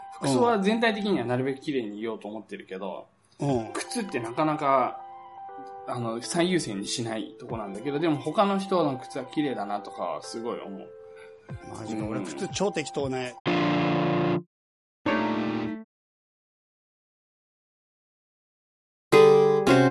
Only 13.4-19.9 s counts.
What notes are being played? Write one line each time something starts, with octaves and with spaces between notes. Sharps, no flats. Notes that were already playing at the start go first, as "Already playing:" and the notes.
D3 F3 D4 F4
A#2 G3 A3 D4 D#4 C#5
D3 G3 G#4
C3 C#4 F#4 C5